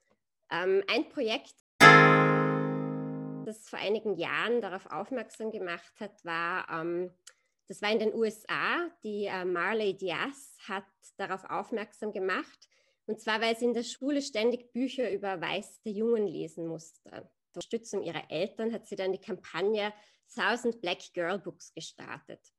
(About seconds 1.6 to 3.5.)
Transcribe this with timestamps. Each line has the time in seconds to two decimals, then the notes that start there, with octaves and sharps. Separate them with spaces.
1.80 D#3 G#3 C4 F4 G#4 A4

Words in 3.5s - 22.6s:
das vor einigen Jahren darauf aufmerksam gemacht hat, war, ähm, das war in den USA. Die äh, Marley Diaz hat darauf aufmerksam gemacht, und zwar, weil sie in der Schule ständig Bücher über weiße Jungen lesen musste. Zur Unterstützung ihrer Eltern hat sie dann die Kampagne Thousand Black Girl Books gestartet.